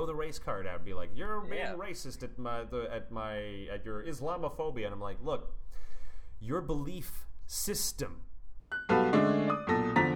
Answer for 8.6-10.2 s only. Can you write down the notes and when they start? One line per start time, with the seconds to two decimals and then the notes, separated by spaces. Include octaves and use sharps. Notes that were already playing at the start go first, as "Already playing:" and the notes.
8.72 F#6
8.89 B1 G3 F#4 A4 B4 F5
9.13 D3 G#3 A3 C#4 D4
9.47 D5 D#6
9.67 B1 A#2 A4 A#6
9.96 E2 D3 F3 A#5 A6 B6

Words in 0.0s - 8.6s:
the race card out and be like, "You're being Yeah. racist at my the, at my at your Islamophobia," and I'm like, "Look, your belief system,